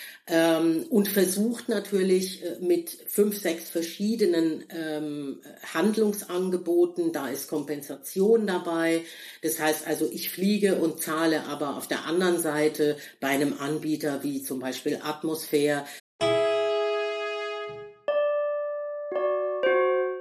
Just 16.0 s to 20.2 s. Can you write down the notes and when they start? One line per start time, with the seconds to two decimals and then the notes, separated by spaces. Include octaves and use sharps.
16.21 E4 G#4
18.08 D5
19.12 F#4 D5
19.63 F#4 C5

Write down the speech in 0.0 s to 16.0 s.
ähm, und versucht natürlich äh, mit fünf, sechs verschiedenen ähm, Handlungsangeboten, da ist Kompensation dabei. Das heißt also, ich fliege und zahle aber auf der anderen Seite bei einem Anbieter wie zum Beispiel Atmosphäre